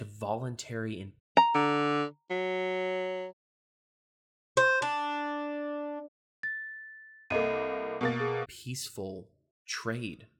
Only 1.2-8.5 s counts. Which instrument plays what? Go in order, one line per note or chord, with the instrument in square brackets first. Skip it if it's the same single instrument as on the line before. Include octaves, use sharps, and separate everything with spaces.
[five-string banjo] A#5
[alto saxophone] D3
F#3
[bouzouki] C5
D4
[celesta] A6
[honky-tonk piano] C2 A#3 [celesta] A4 D#5 D#7
[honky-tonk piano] B2 A#3 A6
[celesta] G#4